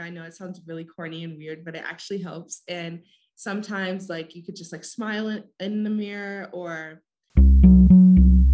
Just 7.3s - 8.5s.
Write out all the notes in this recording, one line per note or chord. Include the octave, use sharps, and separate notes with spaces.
C2
F#3
F#3
C2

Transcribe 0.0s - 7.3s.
I know it sounds really corny and weird but it actually helps. And sometimes like you could just like smile in, in the mirror or